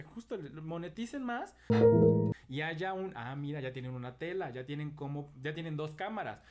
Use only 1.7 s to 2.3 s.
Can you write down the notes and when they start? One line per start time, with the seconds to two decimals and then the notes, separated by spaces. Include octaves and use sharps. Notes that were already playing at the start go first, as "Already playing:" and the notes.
Already playing: A2 A#4
1.81 A#4
1.92 E3 G#3
2.02 A#4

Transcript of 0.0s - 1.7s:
eh, justo moneticen más